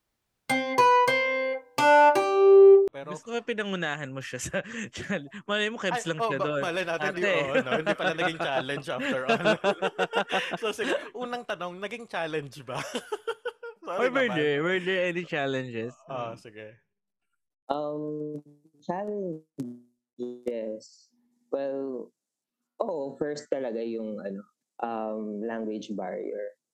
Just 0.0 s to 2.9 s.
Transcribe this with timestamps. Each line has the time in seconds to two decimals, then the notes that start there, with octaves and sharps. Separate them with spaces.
0.49 C4
0.78 B4
1.08 C4
1.78 D4
2.15 G4